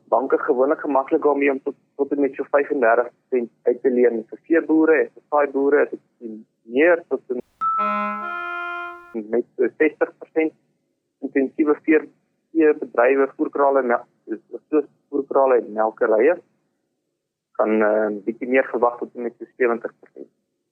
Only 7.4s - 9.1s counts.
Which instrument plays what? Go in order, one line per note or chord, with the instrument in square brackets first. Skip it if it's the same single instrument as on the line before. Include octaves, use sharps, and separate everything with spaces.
[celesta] E6
[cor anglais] G#3
F4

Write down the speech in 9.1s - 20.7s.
met so 60% intensiewe vee vee bedrywe voerkrale en soos voerkrale en melkerye kan 'n uh, bietjie meer verwag tot met so 70%.